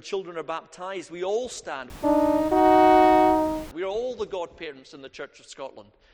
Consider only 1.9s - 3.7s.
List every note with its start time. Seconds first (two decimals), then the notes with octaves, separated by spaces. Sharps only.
2.04 D4 D#4
2.51 D#4 F#4